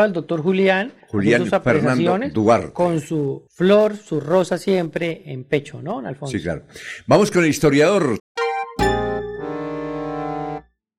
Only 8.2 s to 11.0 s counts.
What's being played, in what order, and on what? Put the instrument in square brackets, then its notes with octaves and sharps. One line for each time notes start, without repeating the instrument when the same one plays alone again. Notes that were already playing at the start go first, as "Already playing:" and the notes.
[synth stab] A#4 C6 [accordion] G5
[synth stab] A#1 G4 A6 [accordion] G#3 C4 [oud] G#4
[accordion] D3 D#3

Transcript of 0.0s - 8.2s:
el doctor Julián, Julián sus Fernando Duarte. con su flor, su rosa siempre en pecho, ¿no, don Alfonso? Sí, claro. Vamos con el historiador.